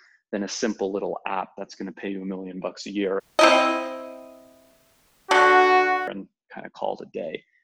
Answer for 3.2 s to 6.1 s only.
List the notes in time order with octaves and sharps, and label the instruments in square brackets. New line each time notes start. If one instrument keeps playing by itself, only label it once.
[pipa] C4 E4 D#5
[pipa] D3 [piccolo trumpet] F#4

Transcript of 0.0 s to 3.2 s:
than a simple little app that's going to pay you a million bucks a year